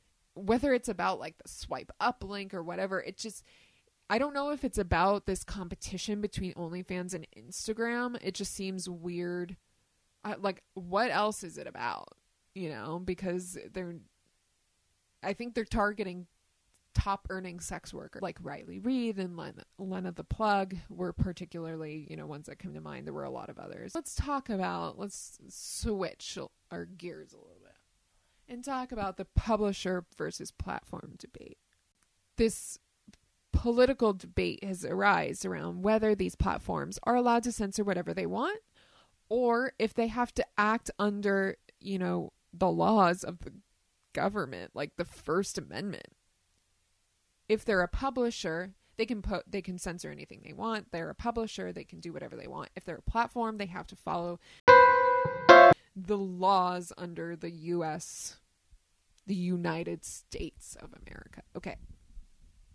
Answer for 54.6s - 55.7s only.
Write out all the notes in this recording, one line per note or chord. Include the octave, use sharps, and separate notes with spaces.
B4 C5
F4 C5 C#5 E5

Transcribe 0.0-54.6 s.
whether it's about like the swipe up link or whatever, it just I don't know if it's about this competition between OnlyFans and Instagram. It just seems weird. Uh, like, what else is it about? You know, because they're I think they're targeting top earning sex workers like Riley Reid and Lena, Lena the Plug were particularly, you know, ones that come to mind. There were a lot of others. Let's talk about, let's switch our gears a little bit and talk about the publisher versus platform debate. This political debate has arisen around whether these platforms are allowed to censor whatever they want or if they have to act under, you know, the laws of the government, like the First Amendment. If they're a publisher, they can put they can censor anything they want. They're a publisher, they can do whatever they want. If they're a platform, they have to follow